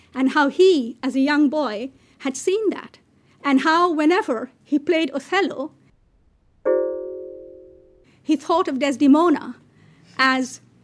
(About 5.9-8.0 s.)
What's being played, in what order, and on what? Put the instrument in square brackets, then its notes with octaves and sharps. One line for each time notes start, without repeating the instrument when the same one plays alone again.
[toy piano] E4 F#4 G#4 C5 D5